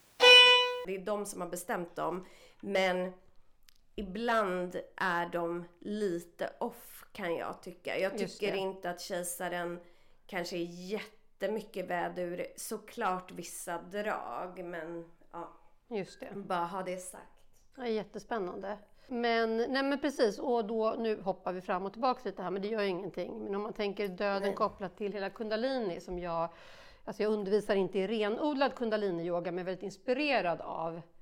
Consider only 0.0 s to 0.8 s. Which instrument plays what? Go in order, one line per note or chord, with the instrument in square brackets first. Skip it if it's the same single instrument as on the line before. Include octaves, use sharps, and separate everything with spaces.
[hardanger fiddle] B4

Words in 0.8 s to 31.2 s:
Det är de som har bestämt dem. Men ibland är de lite off kan jag tycka. Jag tycker inte att kejsaren kanske är jättemycket vädur. Såklart vissa drag men Just det. bara ha det sagt. Ja, jättespännande. Men, nej men precis, och då, nu hoppar vi fram och tillbaka lite här, men det gör ju ingenting. Men om man tänker döden Nej. kopplat till hela kundalini som jag, alltså jag undervisar inte i renodlad kundalini-yoga, men är väldigt inspirerad av